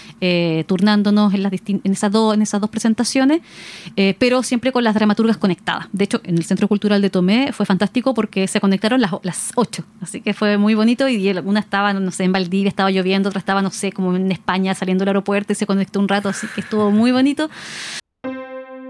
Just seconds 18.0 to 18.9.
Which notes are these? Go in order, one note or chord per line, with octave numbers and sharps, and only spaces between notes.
C4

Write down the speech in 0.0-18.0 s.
eh, turnándonos en, las en, esas dos, en esas dos presentaciones, pero siempre con las dramaturgas conectadas. De hecho, en el Centro Cultural de Tomé fue fantástico porque se conectaron las, las ocho, así que fue muy bonito y una estaba, no sé, en Valdivia, estaba lloviendo, otra estaba, no sé, como en España saliendo del aeropuerto y se conectó un rato, así que estuvo muy bonito.